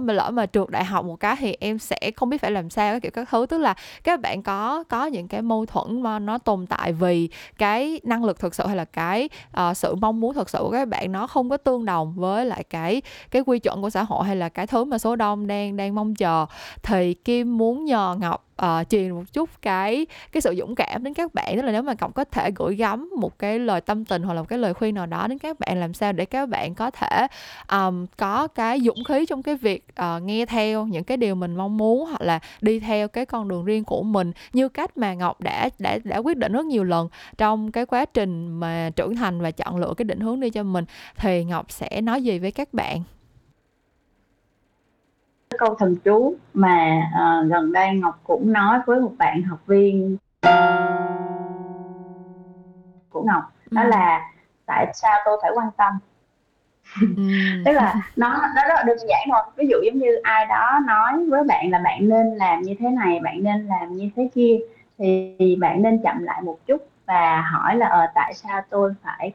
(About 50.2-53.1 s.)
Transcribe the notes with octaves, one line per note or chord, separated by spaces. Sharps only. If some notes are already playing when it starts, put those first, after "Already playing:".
F3 F#3 F5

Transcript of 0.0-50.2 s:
mà lỡ mà trượt đại học một cái thì em sẽ không biết phải làm sao cái kiểu các thứ. Tức là các bạn có có những cái mâu thuẫn mà nó tồn tại vì cái năng lực thực sự hay là cái uh, sự mong mong muốn thật sự của các bạn nó không có tương đồng với lại cái cái quy chuẩn của xã hội hay là cái thứ mà số đông đang đang mong chờ. Thì kim muốn nhờ ngọc Ờ, uh, truyền một chút cái cái sự dũng cảm đến các bạn. Tức là nếu mà ngọc có thể gửi gắm một cái lời tâm tình hoặc là một cái lời khuyên nào đó đến các bạn làm sao để các bạn có thể um, có cái dũng khí trong cái việc uh, nghe theo những cái điều mình mong muốn hoặc là đi theo cái con đường riêng của mình như cách mà ngọc đã đã đã quyết định rất nhiều lần trong cái quá trình mà trưởng thành và chọn lựa cái định hướng đi cho mình. Thì ngọc sẽ nói gì với các bạn? Câu thần chú mà uh, gần đây Ngọc cũng nói với một bạn học viên